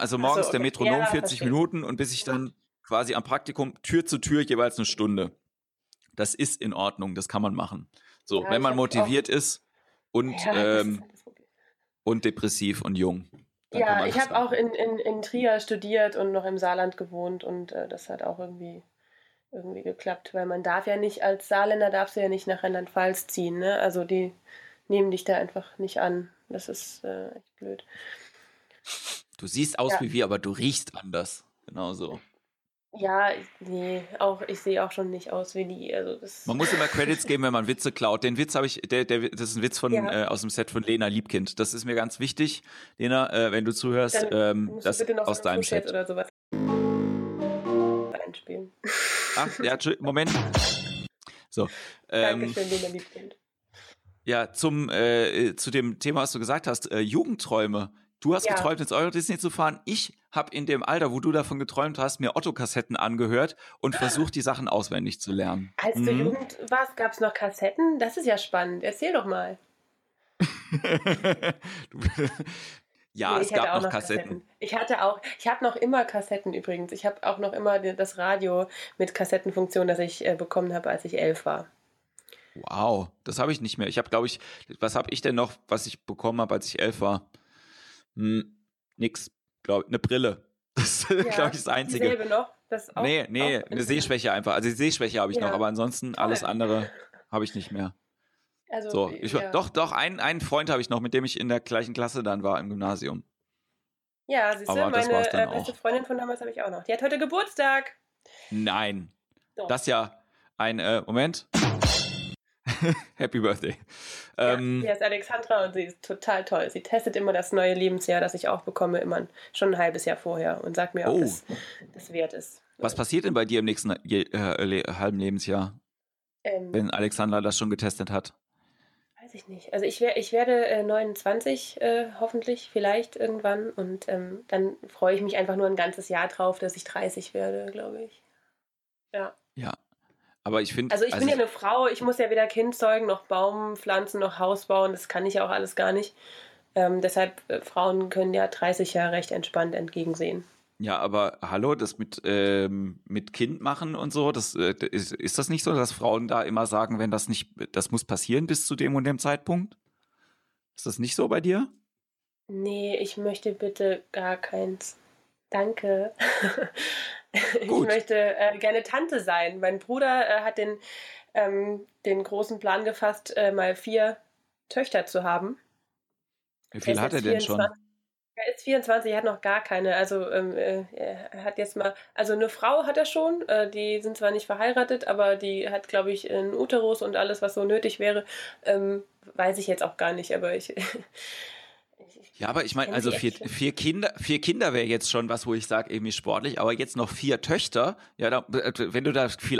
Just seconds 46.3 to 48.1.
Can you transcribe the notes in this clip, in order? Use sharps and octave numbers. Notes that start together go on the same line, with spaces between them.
G#1
A4 G#5 C#6
G3 D#4 D5
A#2 F4 G5 C6
F5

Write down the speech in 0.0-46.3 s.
Also morgens so, okay. der Metronom ja, 40 verstehe. Minuten und bis ich dann quasi am Praktikum Tür zu Tür jeweils eine Stunde. Das ist in Ordnung, das kann man machen. So, ja, wenn man motiviert ist und ja, ähm, und depressiv und jung. Ja, ich habe auch in, in, in Trier studiert und noch im Saarland gewohnt und äh, das hat auch irgendwie irgendwie geklappt, weil man darf ja nicht als Saarländer darfst du ja nicht nach Rheinland-Pfalz ziehen, ne? Also die nehmen dich da einfach nicht an. Das ist äh, echt blöd. Du siehst aus ja. wie wir, aber du riechst anders. Genau so. Ja, nee, auch ich sehe auch schon nicht aus wie die. Also das man muss immer Credits geben, wenn man Witze klaut. Den Witz habe ich, der, der, das ist ein Witz von ja. äh, aus dem Set von Lena Liebkind. Das ist mir ganz wichtig, Lena, äh, wenn du zuhörst, Dann ähm, das bitte noch aus deinem Set oder sowas